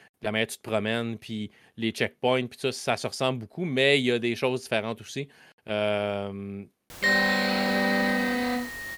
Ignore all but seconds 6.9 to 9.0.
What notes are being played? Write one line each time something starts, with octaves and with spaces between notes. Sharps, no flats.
G3 B3 C5 A#6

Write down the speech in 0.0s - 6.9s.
la manière dont tu te promènes, puis les checkpoints, puis ça, ça se ressemble beaucoup, mais il y a des choses différentes aussi. Euh,